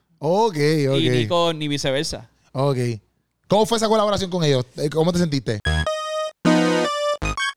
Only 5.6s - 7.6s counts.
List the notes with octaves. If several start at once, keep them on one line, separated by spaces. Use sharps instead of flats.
D#2 G#6
D#5
F3 B3 D#4
D5
G#1 D#6
C#6 G6 G#6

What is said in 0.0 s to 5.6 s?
Ok, ok. Y Nico ni viceversa. Ok. ¿Cómo fue esa colaboración con ellos? Eh, ¿Cómo te sentiste?